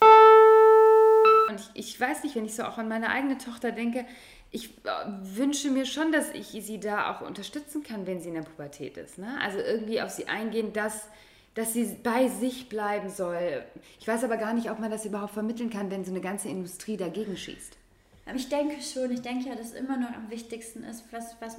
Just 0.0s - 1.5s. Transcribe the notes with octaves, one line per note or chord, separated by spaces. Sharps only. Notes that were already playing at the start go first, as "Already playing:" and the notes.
A4
E6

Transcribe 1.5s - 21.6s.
Und ich, ich weiß nicht, wenn ich so auch an meine eigene Tochter denke, ich äh, wünsche mir schon, dass ich sie da auch unterstützen kann, wenn sie in der Pubertät ist. Ne? Also irgendwie auf sie eingehen, dass, dass sie bei sich bleiben soll. Ich weiß aber gar nicht, ob man das überhaupt vermitteln kann, wenn so eine ganze Industrie dagegen schießt. Aber ich denke schon, ich denke ja, dass immer noch am wichtigsten ist, was, was